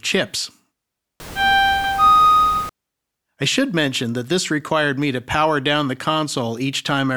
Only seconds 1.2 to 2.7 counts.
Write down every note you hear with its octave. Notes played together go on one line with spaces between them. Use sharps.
G5
D#6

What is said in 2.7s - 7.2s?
I should mention that this required me to power down the console each time I